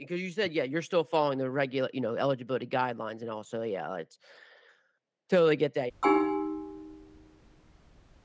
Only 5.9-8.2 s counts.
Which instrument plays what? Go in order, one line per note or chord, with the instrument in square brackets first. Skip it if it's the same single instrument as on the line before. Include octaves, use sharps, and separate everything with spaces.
[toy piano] D#4 G4 G#5 C6 E6